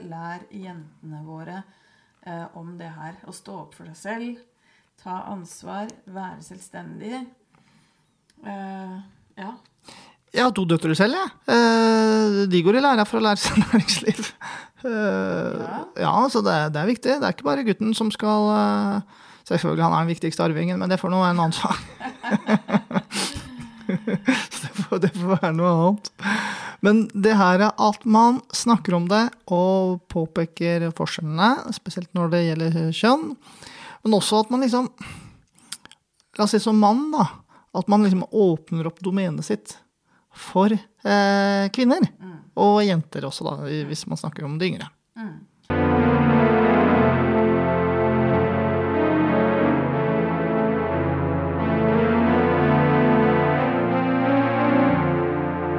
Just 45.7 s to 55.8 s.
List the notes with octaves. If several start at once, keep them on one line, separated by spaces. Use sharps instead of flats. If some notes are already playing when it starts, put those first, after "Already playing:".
Already playing: F2 D3 F3 B3
A#3
A3
G#3
F2 C3 F3 A3
F#2 C#3 F3 A3
D#4
C#4
F2 C#3 E3 A#3
A3
F2 C#3 E3
A3
A#3
F2 D3 F3 B3
A3
A3
B3
A#2 F3 C4
C4
C#4
D4
F2 D3 F3